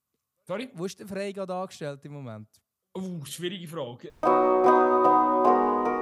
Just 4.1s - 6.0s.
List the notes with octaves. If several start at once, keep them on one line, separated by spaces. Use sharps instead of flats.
F#3 B3 D#4
F#3 B3 D#4
F#3 B3 D#4
G#3 B3 F#4 A#4
F#4 A#4